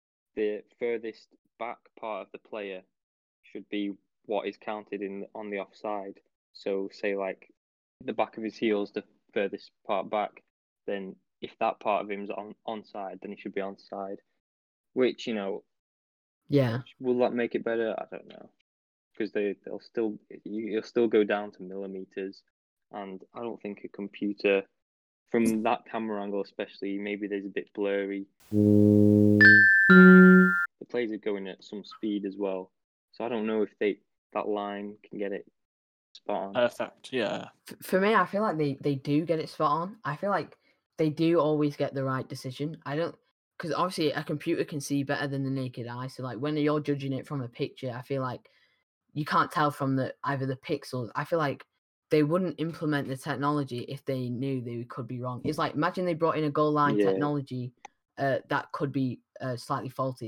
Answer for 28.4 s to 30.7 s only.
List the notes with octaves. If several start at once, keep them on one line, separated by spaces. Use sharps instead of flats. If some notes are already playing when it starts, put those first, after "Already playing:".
G#2
G6 A6
F#3 F6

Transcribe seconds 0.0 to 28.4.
the furthest back part of the player should be what is counted in on the offside. So, say like the back of his heels, the furthest part back, then if that part of him's on onside, then he should be onside. Which you know, Yeah, will that make it better? I don't know, because they they'll still you- you'll still go down to millimeters, and I don't think a computer from that camera angle, especially maybe there's a bit blurry.